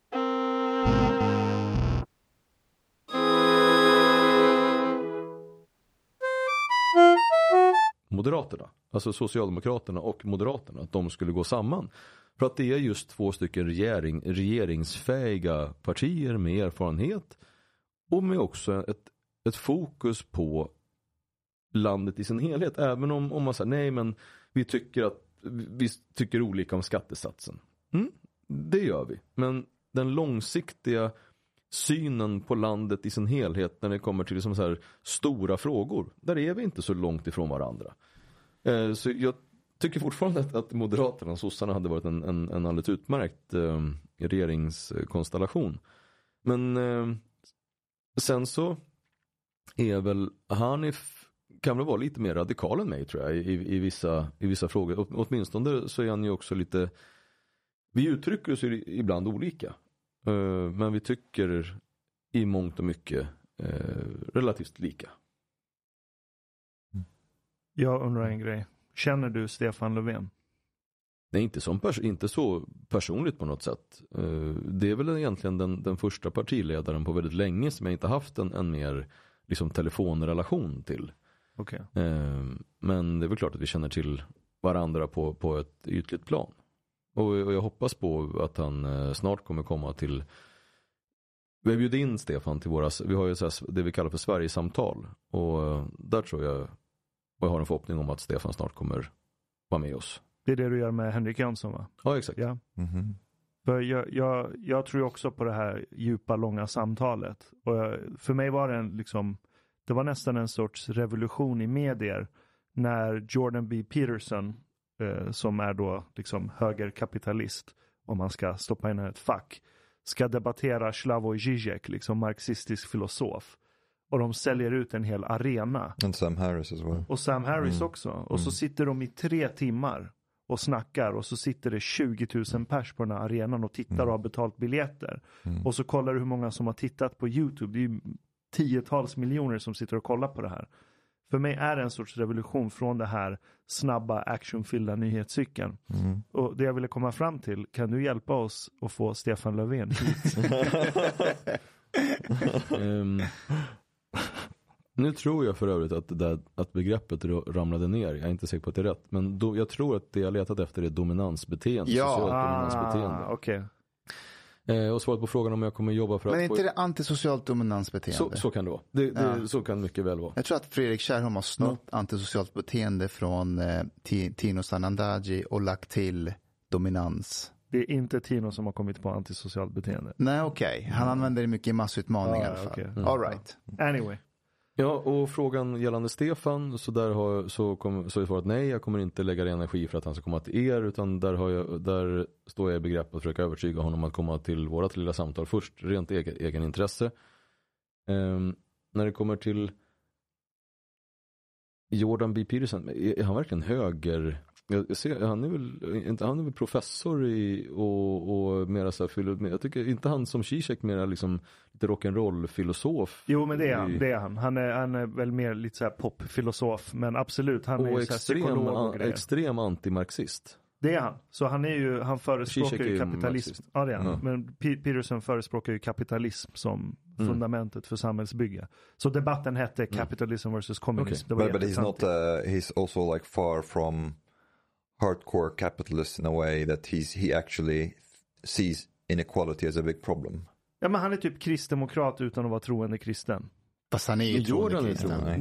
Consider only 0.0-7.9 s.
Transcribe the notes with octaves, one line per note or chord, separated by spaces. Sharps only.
C4 A#4
G#1 G#2 B2
G#2
E1 B1
E3 C4 G#4 B4 D#6 G#6
C5
D6
B5
F4
A#5
E5
F#4
A5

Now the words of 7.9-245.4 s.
Moderaterna. Alltså Socialdemokraterna och Moderaterna. Att de skulle gå samman. För att det är just två stycken regering, regeringsfähiga partier med erfarenhet och med också ett, ett fokus på landet i sin helhet. Även om, om man säger nej men vi tycker att vi tycker olika om skattesatsen. Mm, det gör vi. Men den långsiktiga synen på landet i sin helhet när det kommer till liksom så här stora frågor. Där är vi inte så långt ifrån varandra. Eh, så jag tycker fortfarande att, att Moderaterna och sossarna hade varit en, en, en alldeles utmärkt eh, regeringskonstellation. Men eh, sen så är väl Hanif kan väl vara lite mer radikal än mig tror jag i, i, vissa, i vissa frågor. Åt, åtminstone så är han ju också lite Vi uttrycker oss ibland olika. Uh, men vi tycker i mångt och mycket uh, relativt lika. Jag undrar en grej. Känner du Stefan Löfven? Nej, inte, som inte så personligt på något sätt. Uh, det är väl egentligen den, den första partiledaren på väldigt länge som jag inte haft en, en mer liksom, telefonrelation till. Okay. Eh, men det är väl klart att vi känner till varandra på, på ett ytligt plan. Och, och jag hoppas på att han eh, snart kommer komma till Vi har bjudit in Stefan till våra, vi har ju så här, det vi kallar för Sverigesamtal. Och eh, där tror jag, och jag har en förhoppning om att Stefan snart kommer vara med oss. Det är det du gör med Henrik Jönsson va? Ja, exakt. Ja. Mhm. För jag, jag, jag tror också på det här djupa, långa samtalet. Och jag, för mig var det en, liksom, det var nästan en sorts revolution i medier när Jordan B. Peterson, eh, som är då liksom högerkapitalist, om man ska stoppa in ett fack, ska debattera Slavoj Žižek, liksom marxistisk filosof. Och de säljer ut en hel arena. And Sam Harris as well. Och Sam Harris också. Och så sitter de i tre timmar och snackar och så sitter det 20 000 pers på den här arenan och tittar och har betalt biljetter. Och så kollar du hur många som har tittat på YouTube. Det är ju tiotals miljoner som sitter och kollar på det här. För mig är det en sorts revolution från det här snabba actionfyllda nyhetscykeln. Och det jag ville komma fram till, kan du hjälpa oss att få Stefan Löfven hit? Ehm, nu tror jag för övrigt att, det där, att begreppet ra- ramlade ner. Jag är inte säker på att det är rätt. Men då, jag tror att det jag letat efter är dominansbeteende. Ja. socialt dominansbeteende. Ah, Okej. Eh, och svaret på frågan om jag kommer jobba för Men att är få... inte det antisocialt dominansbeteende? så, så kan det vara. Det, det, Så kan mycket väl vara. Jag tror att Fredrik Kärrholm har snott antisocialt beteende från eh, Ti- Tino Sanandaji och lagt till dominans. Det är inte Tino som har kommit på antisocialt beteende. Nej, okej. Han använder det mycket i massutmaning i Ja, alla fall. okej. All right. Anyway. Ja, och frågan gällande Stefan, så där har, så, kom, så är svaret nej, jag kommer inte lägga energi för att han ska komma till er, utan där, har jag, där står jag i begrepp att försöka övertyga honom att komma till vårat lilla samtal först, rent egen, egen intresse. Ehm, när det kommer till Jordan B. Peterson, är är han verkligen höger? Jag, jag ser, han är väl, inte, han är väl professor i, och, och mera så här, jag tycker inte han som Zizek mera liksom lite rock'n'roll filosof. Jo men det är han. Det är han. Han, är, han är väl mer lite så här popfilosof. Men absolut, han är Och ju så här extrem, psykolog och an, grejer. extrem antimarxist. Det är han. Så han är ju, han förespråkar är ju kapitalism. marxist. Ja det är han. Ja. Men P- Peterson förespråkar ju kapitalism som Mm. fundamentet för samhällsbygge. Så debatten hette Capitalism versus Communism. Okej. Det var But, but he's not. Uh, he's also like far from hardcore capitalist in a way that he's he actually sees inequality as a big problem. Ja men han är typ kristdemokrat utan att vara troende kristen. Fast han är ju Jordan troende kristen.